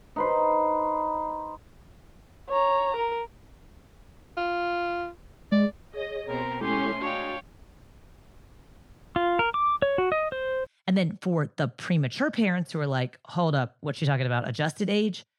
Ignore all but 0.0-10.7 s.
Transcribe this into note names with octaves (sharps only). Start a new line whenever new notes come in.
D#4 B4 C5
C#5 A#5
A#4
F4
G#3 D5
G#4 C#5 D#5
B2 C4 A#4 A#5
G#3 A3 C#4 E4 G4 A4 C6
G#3 D4 F#4 C#5 F5 G5
F4
A#4
D6
C#5
F#4
D#5
C5